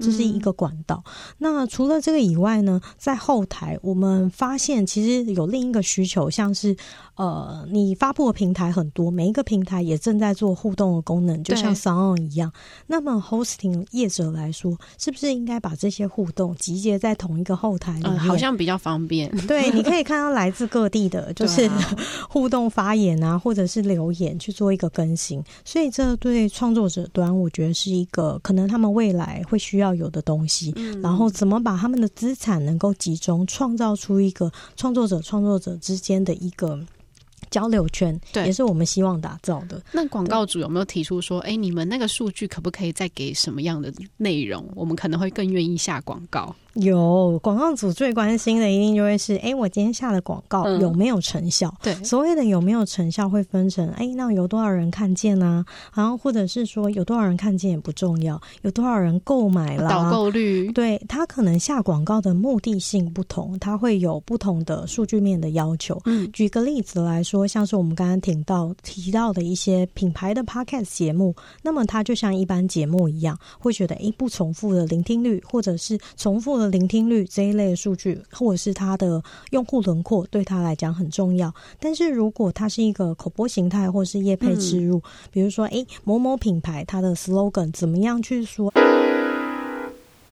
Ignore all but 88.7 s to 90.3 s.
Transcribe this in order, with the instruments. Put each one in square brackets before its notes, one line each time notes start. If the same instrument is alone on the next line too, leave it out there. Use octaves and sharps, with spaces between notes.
[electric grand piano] C4 D4 E4 G#4 A#4 B4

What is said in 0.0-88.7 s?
这是一个管道。嗯。那除了这个以外呢，在后台我们发现其实有另一个需求，像是 呃，你发布的平台很多，每一个平台也正在做互动的功能，就像 SoundOn 一样。那么 Hosting 业者来说，是不是应该把这些互动集结在同一个后台里面？嗯，好像比较方便。对，你可以看到来自各地的， 就是互动发言啊，或者是留言去做一个更新。所以这对创作者端，我觉得是一个可能他们未来会需要有的东西，然后怎么把他们的资产能够集中，创造出一个创作者创作者之间的一个交流圈，对，也是我们希望打造的。那广告主有没有提出说，哎，你们那个数据可不可以再给什么样的内容？我们可能会更愿意下广告。有广告组最关心的一定就会是，哎，我今天下的广告有没有成效？嗯、对，所谓的有没有成效会分成，哎，那有多少人看见呢、啊？然后或者是说有多少人看见也不重要，有多少人购买了？导购率。对，他可能下广告的目的性不同，他会有不同的数据面的要求。嗯，举个例子来说，像是我们刚刚听到提到的一些品牌的 podcast 节目，那么它就像一般节目一样，会觉得，哎，不重复的聆听率，或者是重复的。聆听率这一类的数据，或者是它的用户轮廓，对他来讲很重要。但是如果它是一个口播形态，或是业配植入，嗯、比如说，哎，某某品牌它的 slogan 怎么样去说？